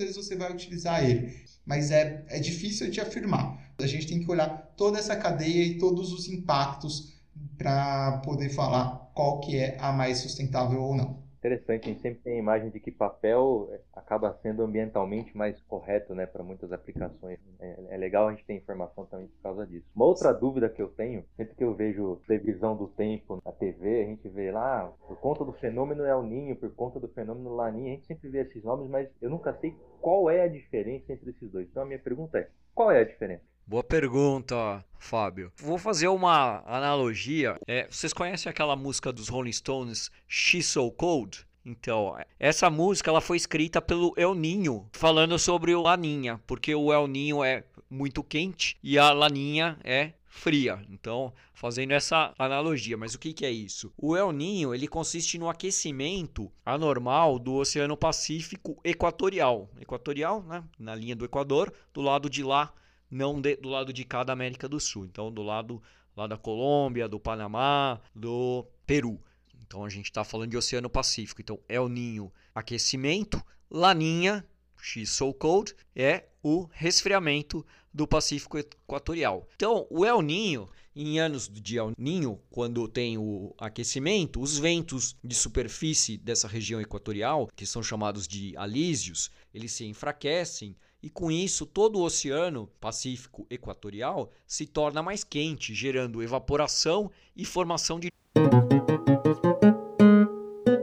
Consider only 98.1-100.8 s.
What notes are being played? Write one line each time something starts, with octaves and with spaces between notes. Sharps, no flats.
D#3
C#3
B2
C#3
D#3
C#3
D#3
F3
G#3
G#3
B3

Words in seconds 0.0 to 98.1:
vezes você vai utilizar ele. Mas é, é difícil de afirmar. A gente tem que olhar toda essa cadeia e todos os impactos para poder falar qual que é a mais sustentável ou não interessante, a gente sempre tem a imagem de que papel é, acaba sendo ambientalmente mais correto, né, para muitas aplicações. É, é, legal a gente ter informação também por causa disso. Uma outra dúvida que eu tenho, sempre que eu vejo previsão do tempo na TV, a gente vê lá, por conta do fenômeno El Ninho, por conta do fenômeno Laninha, a gente sempre vê esses nomes, mas eu nunca sei qual é a diferença entre esses dois. Então a minha pergunta é, qual é a diferença? Boa pergunta, Fábio. Vou fazer uma analogia. É, vocês conhecem aquela música dos Rolling Stones, She's So Cold? Então, essa música ela foi escrita pelo El Ninho, falando sobre o Laninha, porque o El Ninho é muito quente e a Laninha é fria. Então, fazendo essa analogia, mas o que, que é isso? O El Ninho ele consiste no aquecimento anormal do Oceano Pacífico Equatorial, equatorial, né, na linha do Equador, do lado de lá não de, do lado de cá da América do Sul. Então, do lado lá da Colômbia, do Panamá, do Peru. Então a gente está falando de Oceano Pacífico. Então El Ninho, aquecimento, Laninha, X so cold, é o resfriamento do Pacífico Equatorial. Então, o El Ninho, em anos de El Ninho, quando tem o aquecimento, os ventos de superfície dessa região equatorial, que são chamados de alísios, eles se enfraquecem e com isso todo o oceano Pacífico Equatorial se torna mais quente, gerando evaporação e formação de